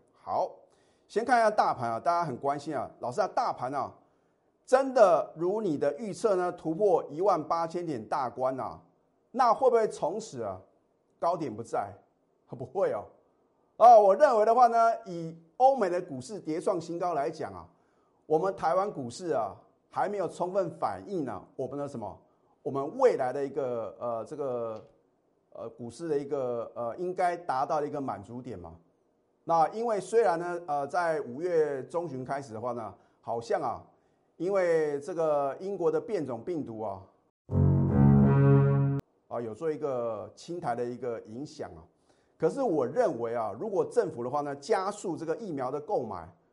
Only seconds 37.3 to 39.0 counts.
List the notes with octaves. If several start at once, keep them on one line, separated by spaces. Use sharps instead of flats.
F#1
C#2
C#3